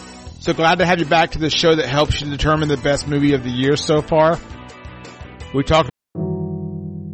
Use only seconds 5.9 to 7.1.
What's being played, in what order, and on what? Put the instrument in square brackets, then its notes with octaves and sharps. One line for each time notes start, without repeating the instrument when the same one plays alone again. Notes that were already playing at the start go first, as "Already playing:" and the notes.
[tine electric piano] F#2 D#3 G3 [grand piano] E3 F#3